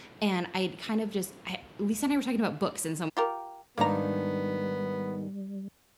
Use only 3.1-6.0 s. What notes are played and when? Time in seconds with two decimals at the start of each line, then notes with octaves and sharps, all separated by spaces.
3.17 F4 G4 A#4
3.78 G#2 D#3 G3 A#3 B3 D4 A#5